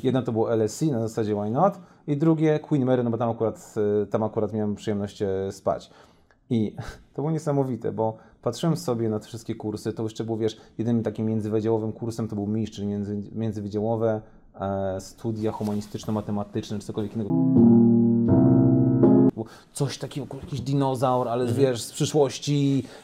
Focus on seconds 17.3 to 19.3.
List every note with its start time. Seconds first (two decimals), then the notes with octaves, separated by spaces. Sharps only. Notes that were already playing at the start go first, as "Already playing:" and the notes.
Already playing: C3 E3
17.55 A#2 G3 A#3
18.28 C2 A#2 F#3
19.02 C3 F3 G#3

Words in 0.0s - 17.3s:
Jedno to było LSE na zasadzie why not i drugie Queen Mary, no bo tam akurat, e, tam akurat miałem przyjemność e, spać. I to było niesamowite, bo patrzyłem sobie na te wszystkie kursy, to jeszcze było, wiesz, jedynym takim międzywydziałowym kursem to był MISZ, czyli między, międzywydziałowe studia humanistyczno-matematyczne, czy cokolwiek innego.